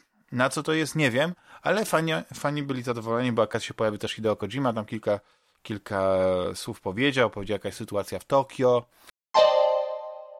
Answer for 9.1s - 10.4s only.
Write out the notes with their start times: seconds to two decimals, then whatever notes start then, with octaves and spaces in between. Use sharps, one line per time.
9.34 C5 D5 D#5 G5 A5 C6